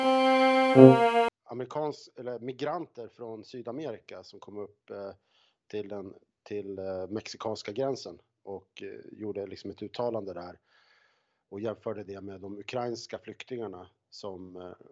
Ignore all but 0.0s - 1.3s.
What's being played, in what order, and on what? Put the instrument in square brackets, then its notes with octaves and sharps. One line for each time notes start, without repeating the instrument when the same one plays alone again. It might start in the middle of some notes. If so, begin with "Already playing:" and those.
Already playing: [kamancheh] C4
[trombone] C3 [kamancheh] A#3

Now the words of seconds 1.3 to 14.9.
amerikans, eller migranter från Sydamerika som kom upp eh, till den till eh, mexikanska gränsen och eh, gjorde liksom ett uttalande där och jämförde det med de ukrainska flyktingarna som,